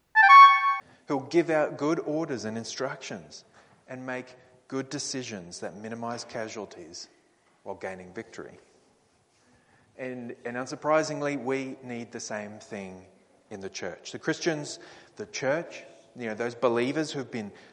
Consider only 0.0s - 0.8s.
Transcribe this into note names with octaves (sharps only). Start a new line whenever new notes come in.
A5
G5
C#6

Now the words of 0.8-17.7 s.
who'll give out good orders and instructions, and make good decisions that minimize casualties while gaining victory. And, and unsurprisingly, we need the same thing in the church. The Christians, the church, you know, those believers who've been,